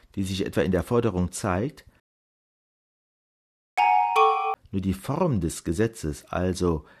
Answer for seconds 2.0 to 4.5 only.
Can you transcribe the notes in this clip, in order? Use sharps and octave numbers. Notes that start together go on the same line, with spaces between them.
F#5 G#5 A#5
A4 G5 C#6 D6 D#7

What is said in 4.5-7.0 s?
nur die Form des Gesetzes, also